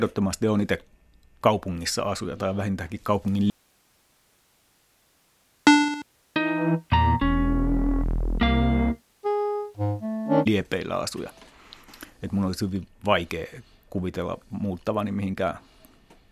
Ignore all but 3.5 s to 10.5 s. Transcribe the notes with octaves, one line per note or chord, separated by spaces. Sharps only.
D4
E3 D#4
E2 A#2 A#5
E1 C#4
C2 A#3 F5
G#4
G#2
A3
D#3 C#4 D4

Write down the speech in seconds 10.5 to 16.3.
liepeillä asuja. Että mun olisi hyvin vaikea kuvitella muuttavani mihinkään